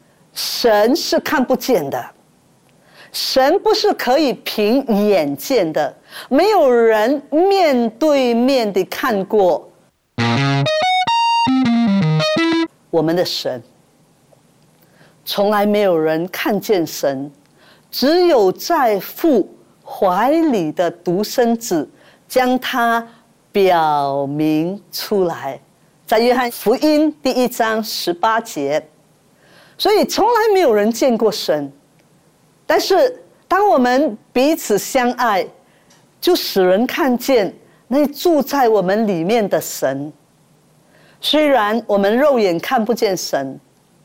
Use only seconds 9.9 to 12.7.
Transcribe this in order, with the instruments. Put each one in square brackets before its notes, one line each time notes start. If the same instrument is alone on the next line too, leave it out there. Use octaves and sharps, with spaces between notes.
[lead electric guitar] A#2
C#3
D#5
F#5
A#5
C4
A#3
G3
D#3
D#5
E4
E4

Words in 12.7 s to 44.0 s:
我们的神。从来没有人看见神，只有在父怀里的独生子将他表明出来，在约翰福音第一章十八节。所以从来没有人见过神，但是当我们彼此相爱，就使人看见那住在我们里面的神。虽然我们肉眼看不见神。